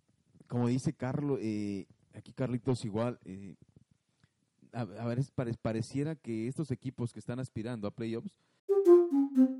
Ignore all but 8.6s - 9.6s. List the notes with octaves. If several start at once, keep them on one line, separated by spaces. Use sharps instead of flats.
G4
F4
C#4
C4